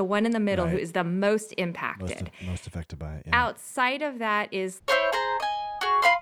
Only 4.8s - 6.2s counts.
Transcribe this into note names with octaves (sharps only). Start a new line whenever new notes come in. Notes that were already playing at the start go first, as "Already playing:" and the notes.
E4 F4 C5 C#5
G#4 C5 A#5
D#5 G#5
F#4 G#4
F4 F5 B5 C6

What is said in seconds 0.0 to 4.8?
one in the middle right. who is the most impacted, most, most affected by it. Yeah. Outside of that is